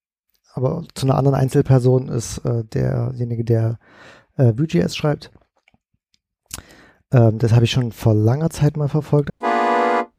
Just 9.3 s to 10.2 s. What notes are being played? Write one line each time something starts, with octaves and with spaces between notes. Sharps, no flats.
A#3 B3 D4 F4 G#4 B4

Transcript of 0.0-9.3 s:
aber zu einer anderen Einzelperson ist äh, derjenige, der äh, Vue.js schreibt. Ähm, das habe ich schon vor langer Zeit mal verfolgt.